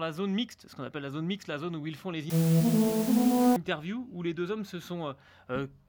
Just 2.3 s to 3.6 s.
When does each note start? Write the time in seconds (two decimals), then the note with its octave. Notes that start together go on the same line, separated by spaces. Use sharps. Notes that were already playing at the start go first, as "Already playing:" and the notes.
Already playing: E3
2.62 A#3
2.71 A3
3.07 C4
3.13 B3
3.28 B3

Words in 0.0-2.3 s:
la zone mixte, ce qu'on appelle la zone mixte, la zone où ils font les